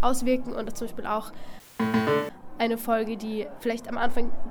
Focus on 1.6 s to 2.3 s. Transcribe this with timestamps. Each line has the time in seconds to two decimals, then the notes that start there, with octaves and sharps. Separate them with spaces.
1.80 A2
1.94 A2
2.07 D3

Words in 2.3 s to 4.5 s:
eine Folge, die vielleicht am Anfang